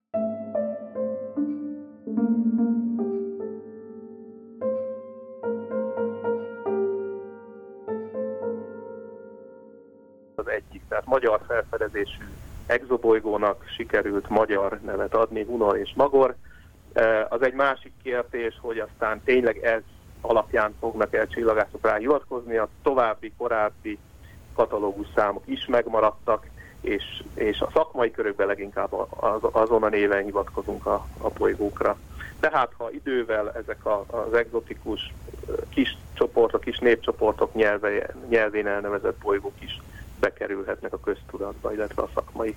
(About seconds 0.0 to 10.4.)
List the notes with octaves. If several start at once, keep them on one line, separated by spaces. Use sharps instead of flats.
E5
D5
C5
D4
A3
A#3
A#3
G4
A4
C5
A#4
C5
A#4
A#4
G4
A4
C5
A#4